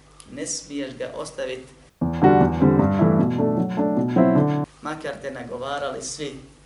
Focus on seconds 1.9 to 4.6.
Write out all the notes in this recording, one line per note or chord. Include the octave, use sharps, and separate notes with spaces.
E2
D3 G3 D4 F#4
E2
D3 G3 C4
G2
E3 A3 E4
B2
A3 D4 A4
F#3
A3 D4
B2
F#3 C4 E4
D3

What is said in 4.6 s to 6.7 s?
makar te nagovarali svi